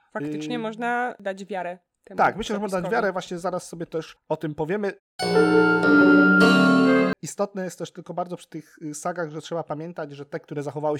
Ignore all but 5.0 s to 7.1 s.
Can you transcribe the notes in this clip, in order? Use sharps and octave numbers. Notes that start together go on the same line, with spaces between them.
A#1 F#5
D#4 A4 F6
C2 D4
F#3
D3 A3 A#3 C4
G#4 C5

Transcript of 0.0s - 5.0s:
Faktycznie yy... można dać wiarę tak, myślę, że można dać wiarę, właśnie zaraz sobie też o tym powiemy.